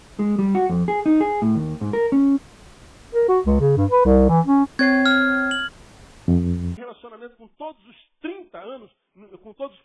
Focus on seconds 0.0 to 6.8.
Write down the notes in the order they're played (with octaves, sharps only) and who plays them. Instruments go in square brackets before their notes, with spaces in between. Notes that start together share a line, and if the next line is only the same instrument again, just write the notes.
[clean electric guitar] G#3
G3
F#4
F2
G#4
D#4
G#4
A2
D#2
G#2
A#4
C#4
[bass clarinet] A#4
F#4
C#2
C#3
G2
B4
C2
E3
C#4
[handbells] C4 C#5 C7 [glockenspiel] G#6
[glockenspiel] F6
F#7
[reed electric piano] F2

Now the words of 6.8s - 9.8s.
relacionamento com todos os 30 anos, com todos